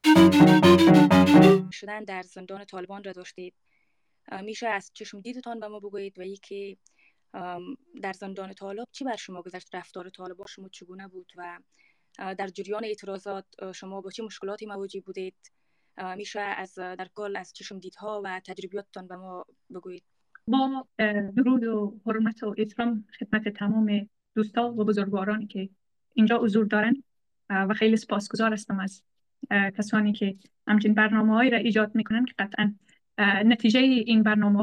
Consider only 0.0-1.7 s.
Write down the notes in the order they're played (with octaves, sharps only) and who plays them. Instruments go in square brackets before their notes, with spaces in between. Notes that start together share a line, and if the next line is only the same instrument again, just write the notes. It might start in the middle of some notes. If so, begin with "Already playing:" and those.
[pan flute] D#4
[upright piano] F#2 [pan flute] E4
[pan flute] D4
[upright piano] D#3 F#3
[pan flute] D#4
[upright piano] F#2 [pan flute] F4
[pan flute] E4
[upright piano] D#3 F#3
[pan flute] D4
[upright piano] F#2 [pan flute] C#4
[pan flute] D4
[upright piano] D#3 F#3
[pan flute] G4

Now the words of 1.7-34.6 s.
شدن در زندان طالبان را داشتید. میشه از چشم دیدتان به ما بگویید و که در زندان طالب چی بر شما گذشت؟ رفتار طالبان شما چگونه بود و در جریان اعتراضات شما با چه مشکلاتی مواجه بودید؟ میشه از در کل از چشم دیدها و تجربیاتتان به ما بگویید. با درود و حرمت و احترام خدمت تمام دوستا و بزرگوارانی که اینجا حضور دارن و خیلی سپاسگزار هستم از کسانی که همچین برنامه هایی را ایجاد می‌کنن که قطعا نتیجه این برنامه